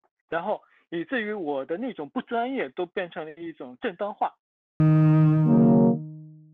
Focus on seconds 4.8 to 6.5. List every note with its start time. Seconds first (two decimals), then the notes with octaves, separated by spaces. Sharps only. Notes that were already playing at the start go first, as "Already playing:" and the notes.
Already playing: D#3
5.46 C#3 F#3 A#3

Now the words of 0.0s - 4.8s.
然后以至于我的那种不专业都变成了一种正当化，